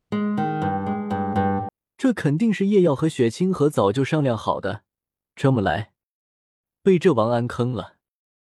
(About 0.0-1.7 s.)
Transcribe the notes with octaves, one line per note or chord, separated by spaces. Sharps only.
G#3
D#3
G2
G#3
G2
G2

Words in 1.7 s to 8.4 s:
这肯定是叶耀和雪清河早就商量好的，这么来。被这王安坑了，